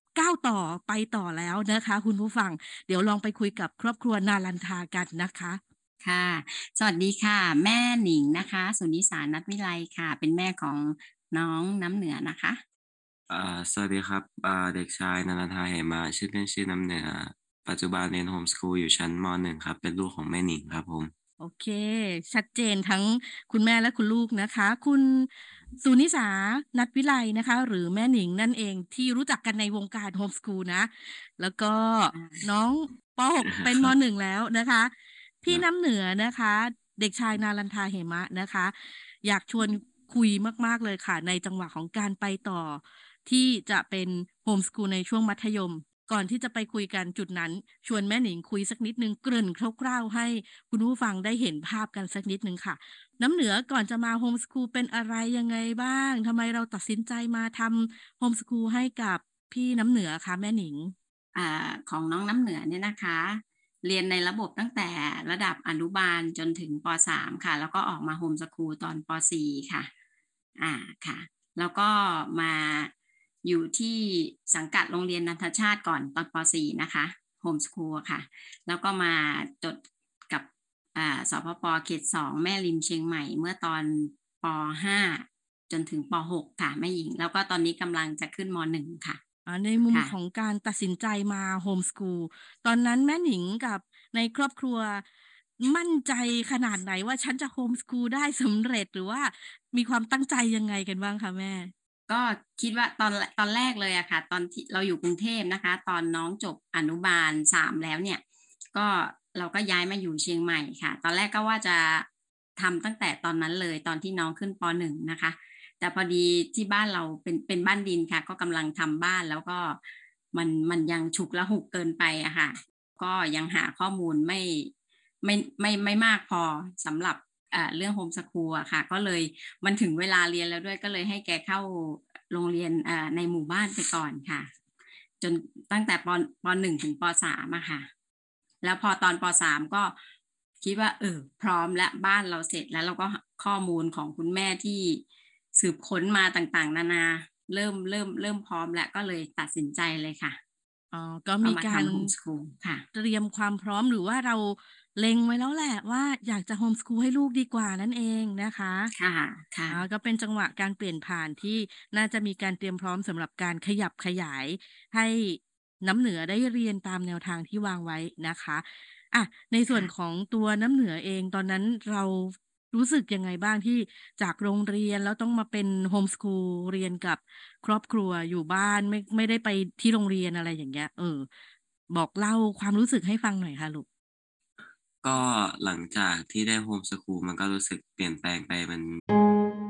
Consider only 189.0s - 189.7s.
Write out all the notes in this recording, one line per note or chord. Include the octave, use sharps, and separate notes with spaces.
G#3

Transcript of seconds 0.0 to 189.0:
ก้าวต่อไปต่อแล้วนะคะ คุณผู้ฟังเดี๋ยวลองไปคุยกับครอบครัวนาลันทากันนะคะค่ะสวัสดีค่ะ แม่หนิงนะคะ สุนิสานัทวิไลค่ะ เป็นแม่ของน้องน้ำเหนือนะคะอ่าสวัสดีครับอ่าเด็กชายนันทาเหมา ชื่อเล่นชื่อน้ำเหนือ ปัจจุบันเรียน homeschool อยู่ชั้นมหนึ่งครับ เป็นลูกของแม่หนิงครับผม โอเคชัดเจนทั้งคุณแม่และคุณลูกนะคะ คุณสุนิสา นัทวิไลนะคะ หรือแม่หนิงนั่นเองที่รู้จักกันในวงการ homeschool นะ แล้วก็น้อง ป .6 เป็นมหนึ่งแล้วนะคะ พี่น้ำเหนือนะคะเด็กชายนาลันทาเหมะนะคะอยากชวนคุยมาก ๆ เลยค่ะ ในจังหวะของการไปต่อที่จะเป็นโฮมสกูลในช่วงมัธยมก่อนที่จะไปคุยกันจุดนั้นชวนแม่หนิงคุยสักนิดนึงเกริ่นคร่าวๆ ให้คุณผู้ฟังได้เห็นภาพกันสักนิดนึงค่ะน้ำเหนือก่อนจะมาโฮมสกูลเป็นอะไรยังไงบ้างทำไมเราตัดสินใจมาทำโฮมสกูลให้กับพี่น้ำเหนือคะแม่หนิงอ่าของน้องน้ำเหนือเนี่ยนะคะเรียนในระบบตั้งแต่ ระดับอนุบาลจนถึงป .3 ค่ะ แล้วก็ออกมาโฮมสกูลตอนป .4 ค่ะ อ่าค่ะแล้วก็มาอยู่ที่ สังกัดโรงเรียนนันทชาติก่อนตอนป .4 นะคะ homeschool ค่ะ แล้วก็มาจดกับสพปเขตสองแม่ริมเชียงใหม่เมื่อตอนป .5 จนถึงป .6 ค่ะแม่หญิง แล้วก็ตอนนี้กำลังจะขึ้นม .1 ค่ะ ในมุมของการตัดสินใจมา homeschool ตอนนั้นแม่หนิงกับในครอบครัวมั่นใจขนาดไหนว่าฉันจะโฮมสคูลได้สำเร็จหรือว่ามีความตั้งใจยังไงกันบ้างคะแม่ก็คิดว่าตอนตอนแรกเลยอะค่ะ ตอนที่เราอยู่กรุงเทพนะคะ ตอนน้องจบอนุบาลสามแล้วเนี่ยก็เราก็ย้ายมาอยู่เชียงใหม่ค่ะ ตอนแรกก็ว่าจะทำตั้งแต่ตอนนั้นเลยตอนที่น้องขึ้นปหนึ่งนะคะแต่พอดีที่บ้านเราเป็นเป็นบ้านดินค่ะ ก็กำลังทำบ้านแล้วก็มันมันยังฉุกละหุกเกินไปอะค่ะก็ยังหาข้อมูลไม่ไม่ไม่ไม่มากพอสำหรับเรื่องโฮมสคูลอะค่ะ ก็เลยมันถึงเวลาเรียนแล้วด้วยก็เลยให้แกเข้าโรงเรียนในหมู่บ้านไปก่อนค่ะจนตั้งแต่ปปหนึ่งถึงปสามอะค่ะแล้วพอตอนปสามก็คิดว่า เออ พร้อมและบ้านเราเสร็จแล้วเราก็ข้อมูลของคุณแม่ที่สืบค้นมาต่างๆ นานาเริ่มเริ่มเริ่มพร้อมแล้วก็เลยตัดสินใจเลยค่ะอ๋อก็มีการเตรียมความพร้อมหรือว่าเราเล็งไว้แล้วแหละว่าอยากจะโฮมสคูลให้ลูกดีกว่านั่นเองนะคะ ค่ะค่ะ ก็เป็นจังหวะการเปลี่ยนผ่านที่น่าจะมีการเตรียมพร้อมสำหรับการขยับขยายให้น้ำเหนือได้เรียนตามแนวทางที่วางไว้นะคะอะในส่วนของตัวน้ำเหนือเองตอนนั้นเรารู้สึกยังไงบ้างที่จากโรงเรียนแล้วต้องมาเป็นโฮมสคูลเรียนกับครอบครัวอยู่บ้านไม่ไม่ได้ไปที่โรงเรียนอะไรอย่างเงี้ย เออบอกเล่าความรู้สึกให้ฟังหน่อยค่ะลูกก็หลังจากที่ได้โฮมสคูลมันก็รู้สึกเปลี่ยนแปลงไปมัน